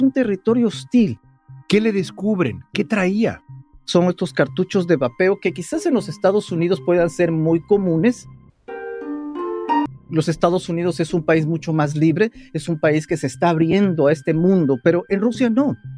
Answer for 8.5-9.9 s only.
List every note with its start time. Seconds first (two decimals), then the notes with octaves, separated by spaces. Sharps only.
8.68 G4 A#4
9.01 D4
9.35 F4 A4
9.68 D4 A#5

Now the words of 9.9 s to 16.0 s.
los Estados Unidos es un país mucho más libre, es un país que se está abriendo a este mundo, pero en Rusia no.